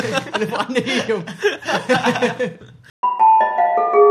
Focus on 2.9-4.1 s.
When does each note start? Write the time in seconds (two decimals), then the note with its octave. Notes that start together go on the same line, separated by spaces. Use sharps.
3.03 B5
3.20 A5
3.41 D#5
3.58 F5
3.77 A4
3.93 G#4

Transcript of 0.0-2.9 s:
Eller brændende helium.